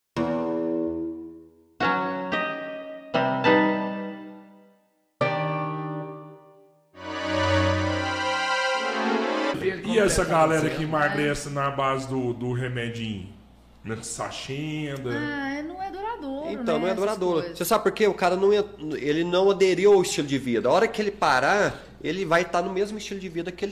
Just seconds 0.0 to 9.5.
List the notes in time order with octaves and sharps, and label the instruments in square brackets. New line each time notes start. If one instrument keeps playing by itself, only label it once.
[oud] E2
[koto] F#3 C#4 F#4
G4 D#5
C3 G3 C4
G3 D#4 B4 A5
[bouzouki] D#3 D4 G4 D5
[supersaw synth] F#2 D#4 C#5 D5 B5 F#6
C5 G5 B5 F6
A3 A#3 C#4 F#4 G#4 A4
C#4 D#4 C5 D5 B5 A6